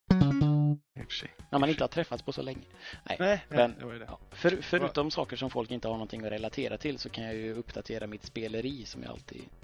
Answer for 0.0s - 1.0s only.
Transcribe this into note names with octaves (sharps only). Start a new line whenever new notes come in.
F#3
C#3
C#4
D3